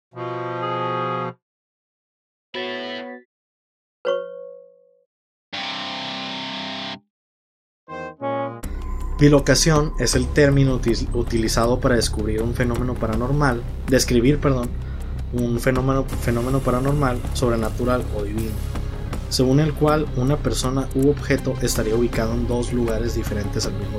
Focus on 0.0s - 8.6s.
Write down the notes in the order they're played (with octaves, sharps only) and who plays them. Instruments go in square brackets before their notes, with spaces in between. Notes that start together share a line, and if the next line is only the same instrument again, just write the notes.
[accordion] B2 F3
[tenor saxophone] G#4
[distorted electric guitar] A2 E4 [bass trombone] B3 [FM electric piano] F#4 A6 B6 [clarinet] C#5
[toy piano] B4 C#5 C#6
[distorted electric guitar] G2 C3
[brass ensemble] E2 D#3 C5
[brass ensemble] A#2 G#3 [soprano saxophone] C#4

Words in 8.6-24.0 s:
Bilocación es el término util- utilizado para descubrir un fenómeno paranormal, describir, perdón, un fenómeno, fenómeno paranormal, sobrenatural o divino, según el cual una persona u objeto estaría ubicado en dos lugares diferentes al mismo